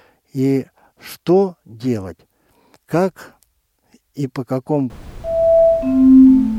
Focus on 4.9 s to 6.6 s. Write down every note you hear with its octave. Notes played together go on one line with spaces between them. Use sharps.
E5
C4
A3